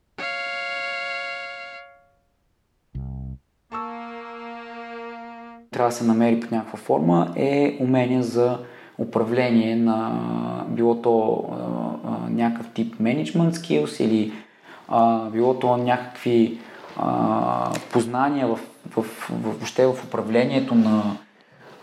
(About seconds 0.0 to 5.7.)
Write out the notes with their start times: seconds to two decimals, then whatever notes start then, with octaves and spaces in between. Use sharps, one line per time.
0.18 C#5 F5
2.95 C2
3.72 A#3 A5 C#6 E6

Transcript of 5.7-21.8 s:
трябва да се намери по някаква форма, е умение за управление на било то а, някакъв тип менеджмент skills или а, било то някакви а, познания в, в, в, въобще в управлението на,